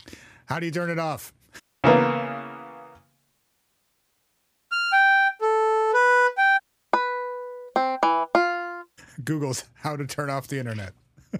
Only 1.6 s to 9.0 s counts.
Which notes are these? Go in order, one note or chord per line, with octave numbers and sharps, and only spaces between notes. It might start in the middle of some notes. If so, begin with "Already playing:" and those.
C#3 E3 A#3 B3
F6
G5
A4
B4
G5
B4
C4
E3
F4